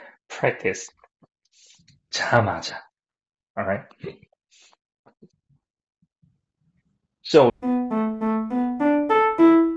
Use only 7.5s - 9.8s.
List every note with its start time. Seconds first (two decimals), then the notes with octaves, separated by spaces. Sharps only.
7.63 B3
7.91 A3
8.21 A3
8.51 B3
8.80 D4
9.10 A4
9.39 E4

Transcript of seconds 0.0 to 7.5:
practice 자마자. All right. So